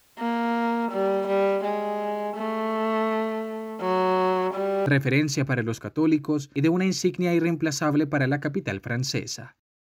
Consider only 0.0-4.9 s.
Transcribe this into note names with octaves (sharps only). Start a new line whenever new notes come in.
A#3
G3
G3
G#3
A3
F#3
G3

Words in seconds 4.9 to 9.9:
referencia para los católicos y de una insignia irreemplazable para la capital francesa.